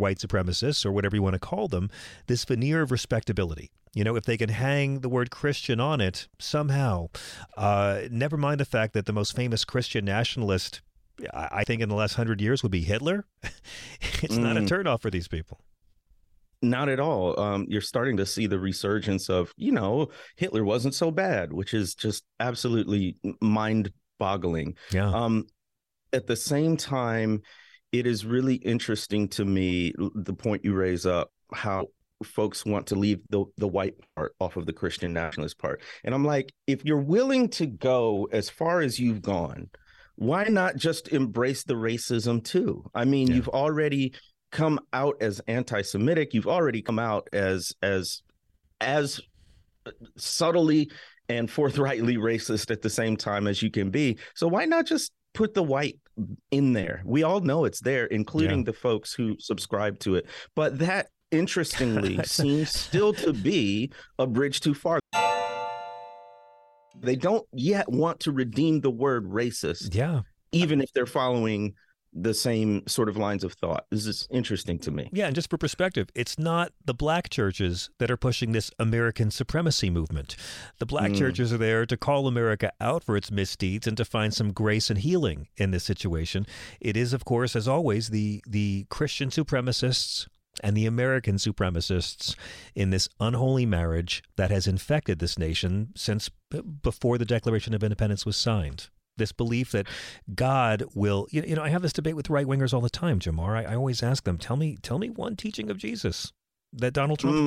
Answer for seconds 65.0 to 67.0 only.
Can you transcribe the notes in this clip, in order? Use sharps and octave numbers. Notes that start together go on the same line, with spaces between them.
B4 D5 F5 A5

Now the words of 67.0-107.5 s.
They don't yet want to redeem the word racist. Yeah. Even if they're following the same sort of lines of thought. This is interesting to me. Yeah, and just for perspective, it's not the black churches that are pushing this American supremacy movement. The black Mm. churches are there to call America out for its misdeeds and to find some grace and healing in this situation. It is, of course, as always, the the Christian supremacists and the American supremacists in this unholy marriage that has infected this nation since b- before the Declaration of Independence was signed. This belief that God will, you you know, I have this debate with right wingers all the time, Jemar. I, I always ask them, tell me, tell me one teaching of Jesus that Donald Trump Mm.